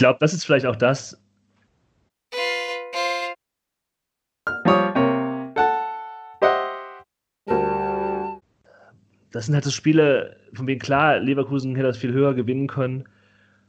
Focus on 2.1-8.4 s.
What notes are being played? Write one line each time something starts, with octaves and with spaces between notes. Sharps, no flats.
F4 B4
F4 C5
F6
F3 G3 C#5 D#6
C3 A#3 C#5
A4 F#5 A5
G4 C5 D#5 E5 F#5
D2 G3 A#4 A5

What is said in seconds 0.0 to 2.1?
glaube, das ist vielleicht auch das,